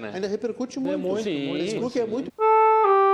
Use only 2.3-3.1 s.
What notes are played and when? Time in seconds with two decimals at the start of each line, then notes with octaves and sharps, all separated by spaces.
2.41 A4
2.85 G4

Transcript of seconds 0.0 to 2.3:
né? Ainda repercute muito. muito, Sim, o Facebook é muito